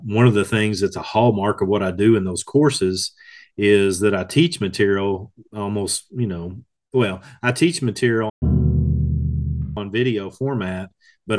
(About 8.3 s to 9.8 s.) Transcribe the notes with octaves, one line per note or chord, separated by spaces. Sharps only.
D#2 B2 D3 D#3 G3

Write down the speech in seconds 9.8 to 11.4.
on video format but